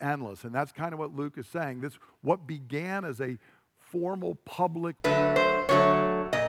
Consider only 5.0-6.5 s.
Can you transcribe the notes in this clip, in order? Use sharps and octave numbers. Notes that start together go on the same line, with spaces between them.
D3 F#3 A3 B4
C5
D3 F#3 A3 C#5
A#2 D#5